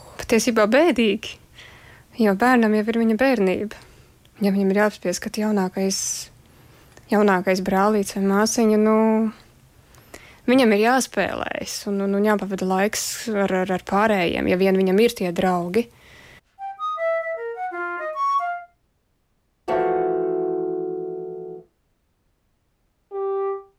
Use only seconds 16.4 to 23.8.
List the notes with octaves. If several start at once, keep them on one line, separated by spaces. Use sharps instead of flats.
G5
D#6
E5
E5
A#4
F#5
F4
D#5
C#6
F5
E3 F3 A3 F#4
G4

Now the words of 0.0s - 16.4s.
Patiesībā bēdīgi, jo bērnam jau ir viņa bērnība. Ja viņam ir jāapspies, ka jaunākais, jaunākais brālīts vai māsiņa, nu, viņam ir jāspēlējas un, un, un jāpavada laiks ar, ar, ar pārējiem, ja vien viņam ir tie draugi.